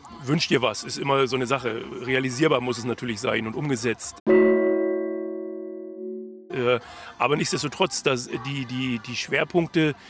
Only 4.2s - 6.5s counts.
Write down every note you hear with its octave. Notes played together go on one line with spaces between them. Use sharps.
A3 E4 F#4 C#5 B6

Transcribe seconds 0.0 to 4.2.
wünscht dir was, ist immer so eine Sache. Realisierbar muss es natürlich sein und umgesetzt.